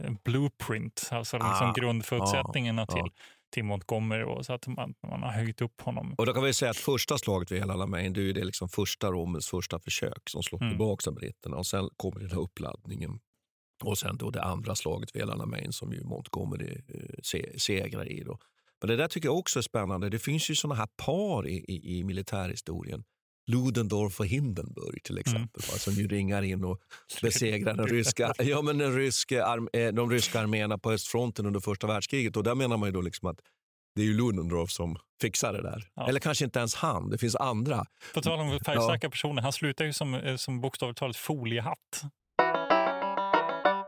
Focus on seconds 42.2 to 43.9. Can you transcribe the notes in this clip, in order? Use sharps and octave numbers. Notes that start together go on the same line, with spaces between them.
E3 F#4
C#4
F#3 E4 G4
C#4
G3
G3
E3 F#4 A#4
C#4
G3 D5 F#5